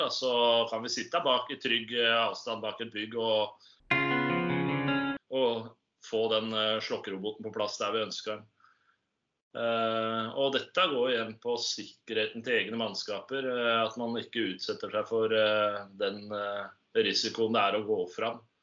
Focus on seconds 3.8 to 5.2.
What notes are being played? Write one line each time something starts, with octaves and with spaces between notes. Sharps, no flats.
C#3 F4
B3
F3
C#3
D3
C#4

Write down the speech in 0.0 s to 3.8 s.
Da. Så kan vi sitte bak i trygg avstand bak et bygg og,